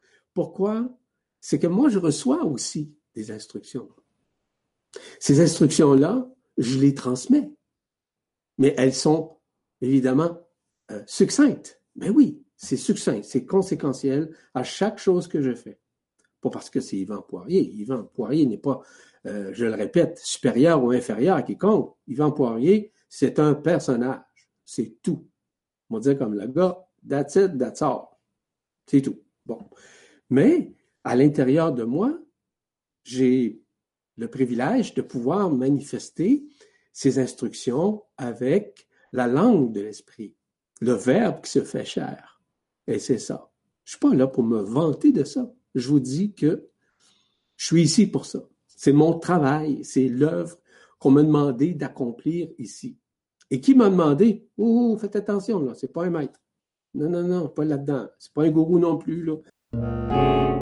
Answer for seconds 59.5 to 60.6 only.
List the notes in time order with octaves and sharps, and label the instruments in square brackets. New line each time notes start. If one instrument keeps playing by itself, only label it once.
[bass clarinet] C#2 [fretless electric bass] A#2
[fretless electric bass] G1 [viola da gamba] C3 A3 C#4 [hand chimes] D4 F#4 F#5 [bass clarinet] G#4